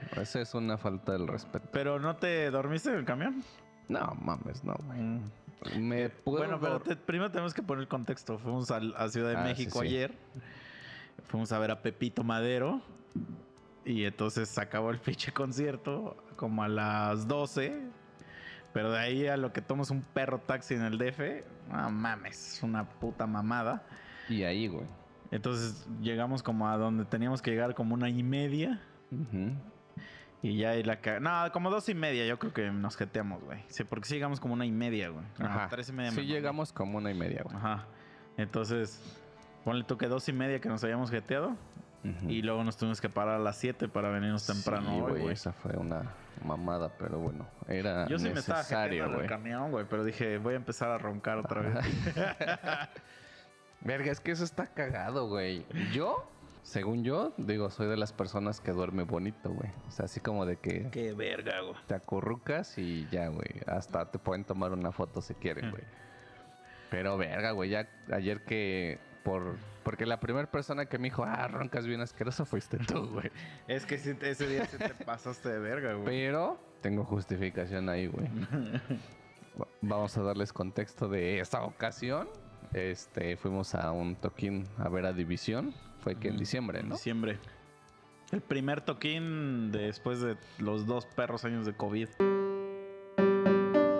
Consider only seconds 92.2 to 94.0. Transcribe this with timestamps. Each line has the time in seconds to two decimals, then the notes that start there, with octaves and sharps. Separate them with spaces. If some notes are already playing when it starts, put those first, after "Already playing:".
Already playing: G3
93.18 G3
93.46 G3
93.74 D4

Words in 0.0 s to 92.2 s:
Eso es una falta del respeto. Pero ¿no te dormiste en el camión? No, mames, no, güey. Me puedo Bueno, pero te- primero tenemos que poner el contexto. Fuimos a, Ciudad de Ah, México sí, sí. ayer. Fuimos a ver a Pepito Madero. Y entonces se acabó el pinche concierto como a las 12. Pero de ahí a lo que tomas un perro taxi en el DF, no mames, es una puta mamada. Y ahí, güey. Entonces llegamos como a donde teníamos que llegar como una y media. Y ya ahí la ca- No, como dos y media, yo creo que nos jeteamos, güey. Sí, porque sí llegamos como una y media, güey. No, Ajá. tres y media. Sí llegamos como una y media, güey. Ajá. Entonces, ponle tú que dos y media que nos habíamos jeteado. Y luego nos tuvimos que parar a las 7 para venirnos temprano Sí, güey. Esa fue una mamada, pero bueno. Era Yo sí me estaba necesario, jeteando en el camión, güey, pero dije, voy a empezar a roncar otra vez. Verga, es que eso está cagado, güey. Yo, según yo, digo, soy de las personas que duerme bonito, güey. O sea, así como de que Qué verga, güey. te acurrucas y ya, güey. Hasta te pueden tomar una foto si quieren, güey. Pero verga, güey, ya ayer que por... Porque la primera persona que me dijo, ah, roncas bien asqueroso fuiste tú, güey. Es que ese día sí te pasaste de verga, güey. Pero tengo justificación ahí, güey. Va- Vamos a darles contexto de esta ocasión. Este, fuimos a un toquín a ver a División. Fue que en diciembre, ¿no? Diciembre. El primer toquín después de los dos perros años de COVID.